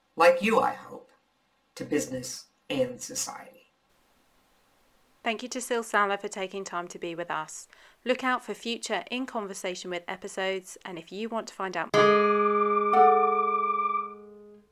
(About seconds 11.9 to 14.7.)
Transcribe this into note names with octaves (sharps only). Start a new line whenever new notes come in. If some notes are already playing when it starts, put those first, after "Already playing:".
G#3 D6
A4 F#5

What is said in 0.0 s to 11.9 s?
like you, I hope, to business and society. Thank you to Syl Saller for taking time to be with us. Look out for future In Conversation with episodes, and if you want to find out